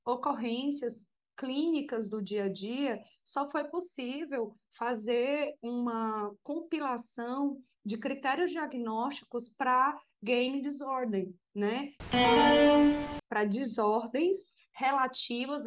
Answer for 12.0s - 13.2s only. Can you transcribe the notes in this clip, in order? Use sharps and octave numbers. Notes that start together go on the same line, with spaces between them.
B3
A#4
D4